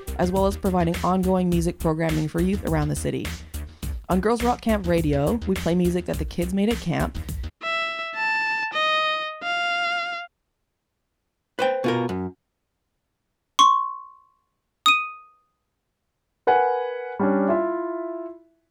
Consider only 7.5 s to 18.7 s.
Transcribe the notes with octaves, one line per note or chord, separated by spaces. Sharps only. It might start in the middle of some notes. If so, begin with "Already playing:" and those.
E5
A5
D#5
F5
B4 C5 G5
B2 F4 A#4
F#2
C6 C#6
D#6 D#7
A#4 B4 F#5 G#5
G3 C#4 D4
E4 F4 E5